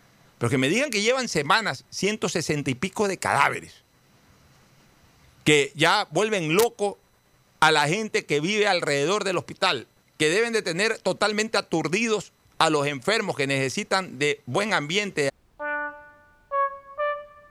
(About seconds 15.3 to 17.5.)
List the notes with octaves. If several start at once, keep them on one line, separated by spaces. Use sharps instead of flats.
D4
C#5
D5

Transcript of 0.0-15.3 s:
Pero que me digan que llevan semanas 160 y pico de cadáveres, que ya vuelven loco a la gente que vive alrededor del hospital, que deben de tener totalmente aturdidos a los enfermos que necesitan de buen ambiente, de